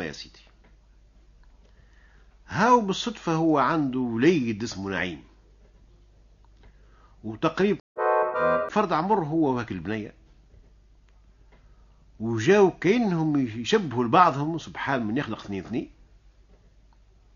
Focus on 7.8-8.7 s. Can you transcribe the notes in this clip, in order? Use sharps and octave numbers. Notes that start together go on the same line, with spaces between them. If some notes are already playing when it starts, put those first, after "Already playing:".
F#4 A4 B4 C5 D#5
E2 B4 C5 D#5 D6 F6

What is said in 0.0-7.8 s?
يا سيدي. هاو بالصدفة هو عنده وليد اسمه نعيم. وتقريب